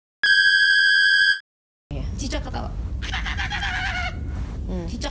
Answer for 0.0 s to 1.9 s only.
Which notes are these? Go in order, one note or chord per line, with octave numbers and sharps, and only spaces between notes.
G6 G#6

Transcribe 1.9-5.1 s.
ya? cicak ketawa Mm. cicak